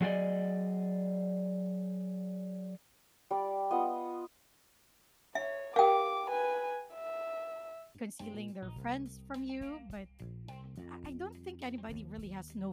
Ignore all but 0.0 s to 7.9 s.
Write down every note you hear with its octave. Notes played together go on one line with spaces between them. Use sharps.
F#3 G#4 A#4 D5 D#5
G3 D5
B3 F4 D#5
C#5 E5
G4 A#4 F5 G5 D6
B4 G#5
E5